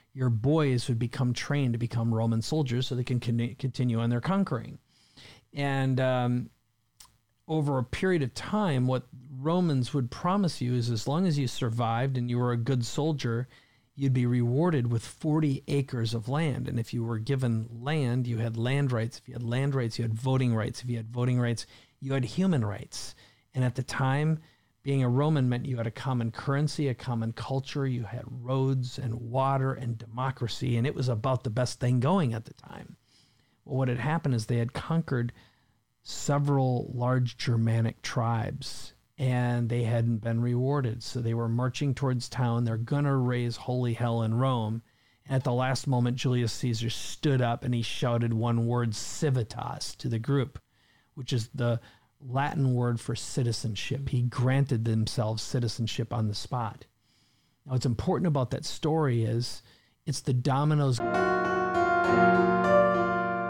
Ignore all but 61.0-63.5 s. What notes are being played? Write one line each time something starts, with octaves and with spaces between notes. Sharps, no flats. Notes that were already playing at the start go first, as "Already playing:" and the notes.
Already playing: A#2 F#3 D#4 F4
F#4
F#4
F4
A#2 F#3 F4
F4
D5
F4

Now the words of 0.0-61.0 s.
your boys would become trained to become Roman soldiers so they can con- continue on their conquering. And um, over a period of time, what Romans would promise you is as long as you survived and you were a good soldier, you'd be rewarded with 40 acres of land. And if you were given land, you had land rights. If you had land rights, you had voting rights. If you had voting rights, you had human rights. And at the time, being a Roman meant you had a common currency, a common culture, you had roads and water and democracy, and it was about the best thing going at the time. Well, what had happened is they had conquered several large Germanic tribes and they hadn't been rewarded. So they were marching towards town. They're going to raise holy hell in Rome. At the last moment, Julius Caesar stood up and he shouted one word, civitas, to the group which is the Latin word for citizenship. He granted themselves citizenship on the spot. Now, what's important about that story is it's the dominoes